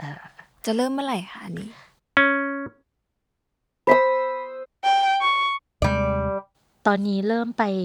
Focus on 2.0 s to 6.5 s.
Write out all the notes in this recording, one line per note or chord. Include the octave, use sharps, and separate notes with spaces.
C#4
C5 B5 D#6 E6 B6
G5
C#6
D#2 C3 G3 G#3 D5